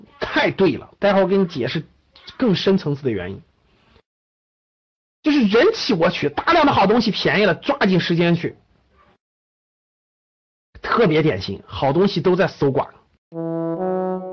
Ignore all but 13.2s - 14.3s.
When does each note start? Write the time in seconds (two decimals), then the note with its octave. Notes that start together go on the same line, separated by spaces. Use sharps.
13.34 E3
13.77 F#3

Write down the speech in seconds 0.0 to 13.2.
太对了。待会儿我给你解释更深层次的原因。就是人气我取，大量的好东西便宜了，抓紧时间去。特别典型，好东西都在搜刮。